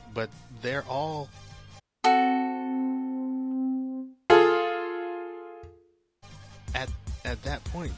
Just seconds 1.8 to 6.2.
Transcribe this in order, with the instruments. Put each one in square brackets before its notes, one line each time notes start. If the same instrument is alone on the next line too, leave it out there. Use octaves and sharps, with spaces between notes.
[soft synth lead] C4 [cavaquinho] F#4 A4
[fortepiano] F4 G#4 A4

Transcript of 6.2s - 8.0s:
at at that point.